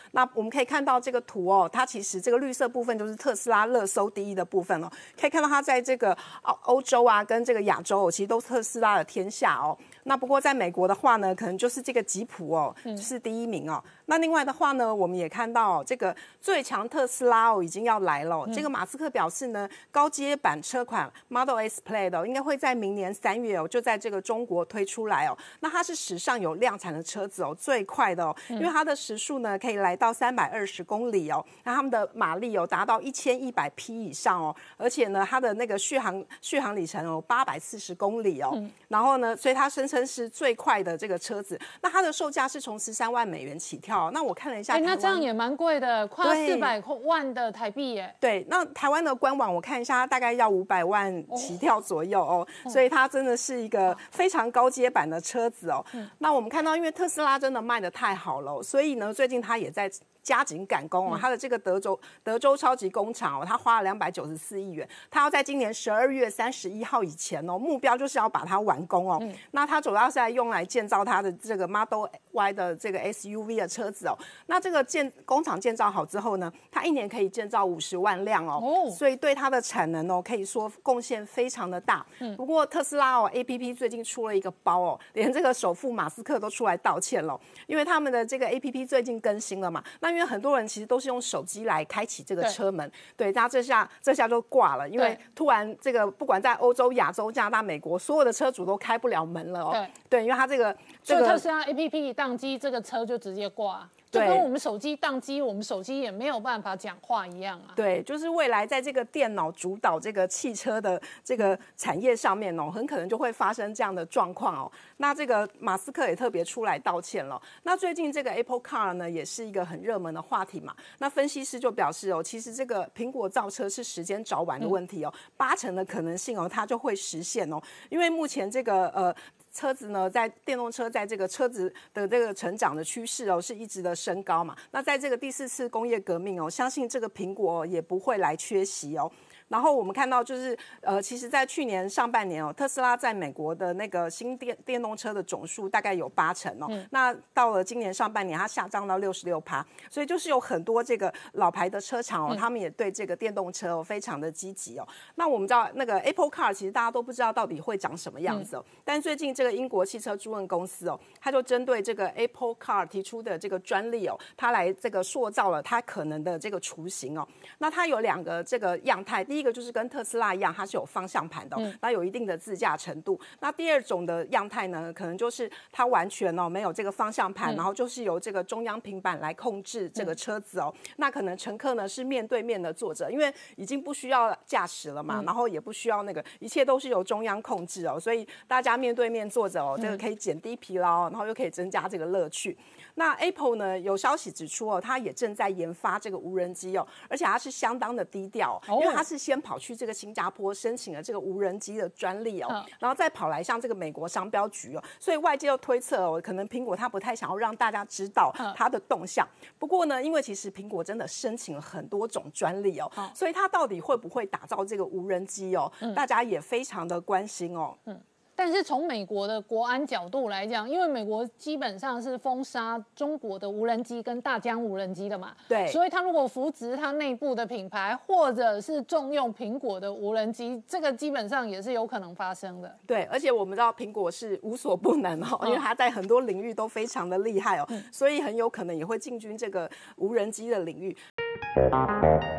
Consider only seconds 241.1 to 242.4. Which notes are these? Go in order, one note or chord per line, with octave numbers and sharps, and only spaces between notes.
A#4
G#5
C2
C3
G#3
D#2
A#5